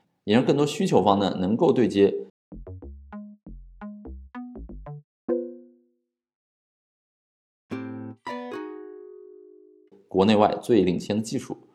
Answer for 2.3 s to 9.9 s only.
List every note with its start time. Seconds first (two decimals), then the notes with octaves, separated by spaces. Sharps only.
2.52 F1
2.67 F#2
2.82 C#2
3.13 G#3
3.47 F1
3.81 G#3
4.05 C2
4.35 B3
4.56 A1
4.69 G1
4.86 D3
5.29 B3 F4 B4 C5
7.71 A2 C4 G4
8.27 B3 D5 A#5 B5
8.52 D#4 F#4 G#4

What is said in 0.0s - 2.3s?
也让更多需求方呢能够对接。